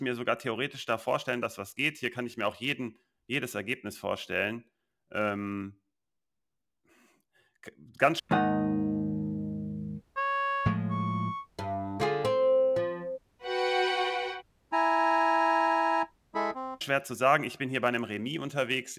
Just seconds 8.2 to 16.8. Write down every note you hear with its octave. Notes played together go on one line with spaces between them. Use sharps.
D#2 G#2 D#3 D#4 F#5
C#5
A2 F3 G#3
C#6
G2
D3 F4 G#4
C4
F3
F#4 B4 F#5 G5
E4 G#5 A#5
G#3 E4 G#4 A4 B5
C4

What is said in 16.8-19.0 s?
schwer zu sagen. Ich bin hier bei einem Remis unterwegs.